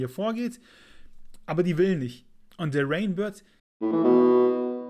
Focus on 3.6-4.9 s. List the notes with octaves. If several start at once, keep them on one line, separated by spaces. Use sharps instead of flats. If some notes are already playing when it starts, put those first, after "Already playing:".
A2
E3
B2